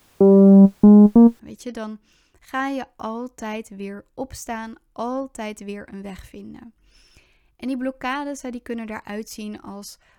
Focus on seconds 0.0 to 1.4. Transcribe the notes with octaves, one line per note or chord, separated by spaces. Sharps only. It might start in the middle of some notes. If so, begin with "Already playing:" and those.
G3
G#3
A#3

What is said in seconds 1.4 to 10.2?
Weet je, dan ga je altijd weer opstaan, altijd weer een weg vinden. En die blokkades, die kunnen eruit zien als